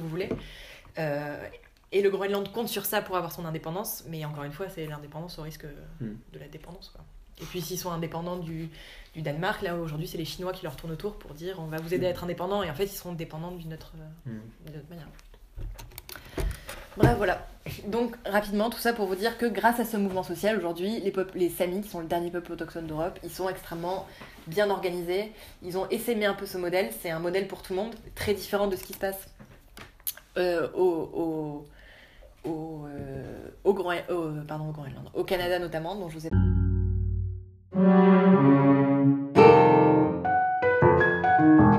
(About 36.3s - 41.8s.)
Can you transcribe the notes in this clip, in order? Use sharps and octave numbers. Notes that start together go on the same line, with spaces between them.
A1 F#2
F#3 G3
C#3
F2 C3 D#3 G3 G4 A4
F#5
B4
F2
G#6
F#5
D#3
E1